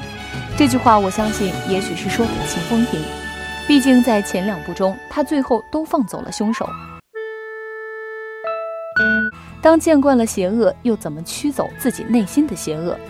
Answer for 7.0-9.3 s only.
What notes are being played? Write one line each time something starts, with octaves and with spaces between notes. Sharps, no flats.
A4
E5 E6
C2 A3 F#6